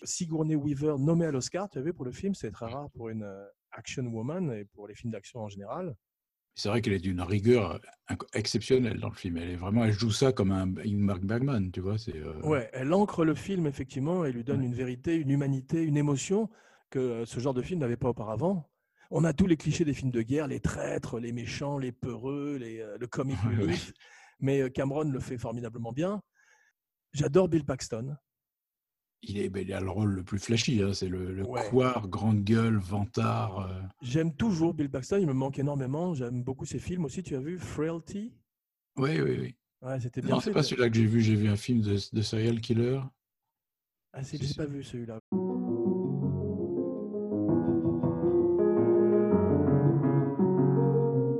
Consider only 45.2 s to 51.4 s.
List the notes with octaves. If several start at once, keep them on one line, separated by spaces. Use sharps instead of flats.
F#3
B3
A#2
F#3
C#3
F#2
G#3
F3
C4
G#3
G#3
G#2
E2
E2
E2
E2
F3
F3
G#3
A#2
G#3
G#3
F#2
D3
C#3
E3
C#3
C#3
F#3
C#3
A#3
A#3
C3